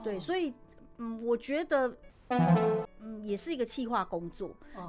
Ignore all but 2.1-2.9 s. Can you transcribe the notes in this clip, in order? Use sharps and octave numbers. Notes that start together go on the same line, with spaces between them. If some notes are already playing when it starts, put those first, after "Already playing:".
B3
E3
F3
A3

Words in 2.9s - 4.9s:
嗯，也是一个企划工作。Oh.